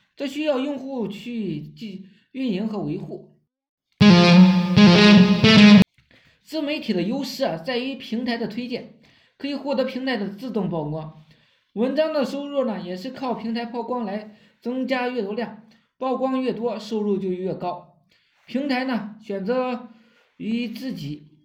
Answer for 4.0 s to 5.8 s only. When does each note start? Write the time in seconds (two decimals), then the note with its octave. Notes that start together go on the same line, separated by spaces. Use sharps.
4.01 G#3
4.10 F3
4.77 G#3
4.87 F3
4.95 G#3
5.44 A3
5.57 G#3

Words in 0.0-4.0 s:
这需要用户去进运营和维护。